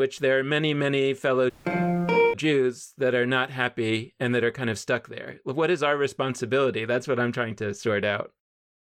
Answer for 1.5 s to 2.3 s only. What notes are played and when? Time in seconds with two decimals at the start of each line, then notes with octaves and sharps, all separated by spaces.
1.66 F3
2.09 A#4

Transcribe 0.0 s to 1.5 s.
which there are many, many fellow